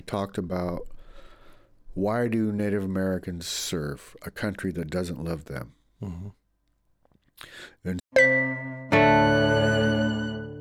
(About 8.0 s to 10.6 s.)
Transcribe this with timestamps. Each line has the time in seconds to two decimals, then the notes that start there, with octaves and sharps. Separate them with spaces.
8.16 C3 C5 B6
8.92 D2 A2 D3 A3 C#5 F#6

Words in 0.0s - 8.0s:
talked about why do Native Americans serve a country that doesn't love them. And